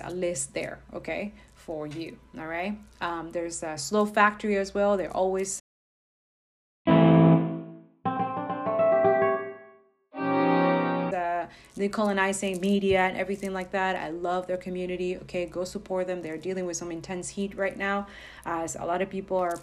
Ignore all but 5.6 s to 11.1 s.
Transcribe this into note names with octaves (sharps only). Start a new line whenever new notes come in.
E3 A3 C4 E4
C4
C4
D4
C4
A3
E5
G4
G4
C#5
B2 F3 C#4 D#4 G4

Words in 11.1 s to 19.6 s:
uh, decolonizing media and everything like that. I love their community okay? Go support them. They're dealing with some intense heat right now as a lot of people are